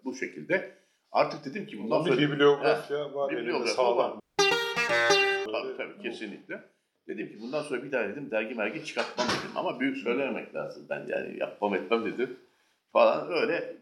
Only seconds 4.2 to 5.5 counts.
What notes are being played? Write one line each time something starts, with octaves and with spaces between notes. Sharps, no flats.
G4
A#4
A#3
A#2
G4